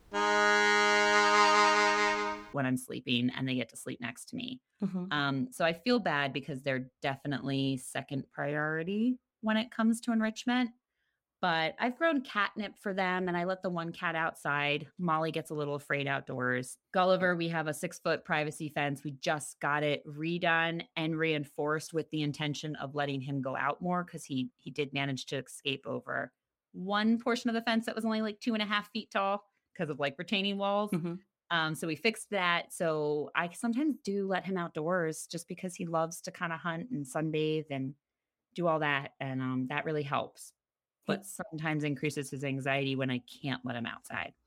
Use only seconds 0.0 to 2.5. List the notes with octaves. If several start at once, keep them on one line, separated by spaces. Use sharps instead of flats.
G#3 D#4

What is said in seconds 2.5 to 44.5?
when I'm sleeping and they get to sleep next to me. Mm-hmm. Um, so I feel bad because they're definitely second priority when it comes to enrichment but I've grown catnip for them and I let the one cat outside. Molly gets a little afraid outdoors. Gulliver, we have a six foot privacy fence. We just got it redone and reinforced with the intention of letting him go out more because he he did manage to escape over one portion of the fence that was only like two and a half feet tall because of like retaining walls. Mm-hmm. Um, so we fixed that. So I sometimes do let him outdoors just because he loves to kind of hunt and sunbathe and do all that. And um, that really helps but sometimes increases his anxiety when I can't let him outside.